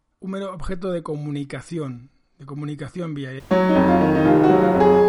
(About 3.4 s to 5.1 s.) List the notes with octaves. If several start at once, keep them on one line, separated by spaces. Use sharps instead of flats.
F#3 C#5
D#4
F2
F4
D#3
D#4
F1 F4
F#4
F#3
F4
F2
G#4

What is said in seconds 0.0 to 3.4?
un mero objeto de comunicación, de comunicación viaria.